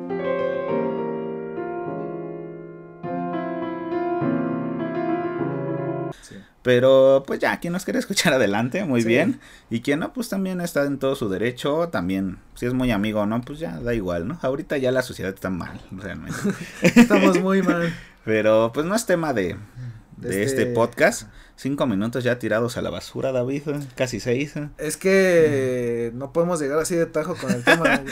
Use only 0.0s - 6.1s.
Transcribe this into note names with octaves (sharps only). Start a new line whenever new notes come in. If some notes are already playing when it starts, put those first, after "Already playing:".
Already playing: F3 C4
G4
C#5
C5
C5
C5
E3 G3 A#3 C#4 A#4
A#4
F4
E3 G#3 C#4
F3 C4 F4
E4
E4
F4
C3 E3 A#3 C#4 F4
E4
F4
E4
F4
C#3 E3 G3 C#4
E4
F4
E4